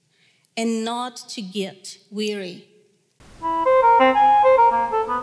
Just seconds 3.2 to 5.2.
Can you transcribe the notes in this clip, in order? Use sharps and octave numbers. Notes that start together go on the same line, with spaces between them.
E4
C5
A#4
C4
G#5
C5
A#4
A#3
A4
B3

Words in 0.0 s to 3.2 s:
and not to get weary,